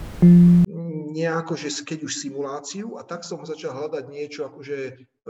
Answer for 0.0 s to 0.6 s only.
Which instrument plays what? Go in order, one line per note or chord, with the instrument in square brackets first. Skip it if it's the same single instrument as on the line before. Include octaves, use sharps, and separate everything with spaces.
[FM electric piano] F3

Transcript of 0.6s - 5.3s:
nejako, že keď už simuláciu a tak som začal hľadať niečo akože e,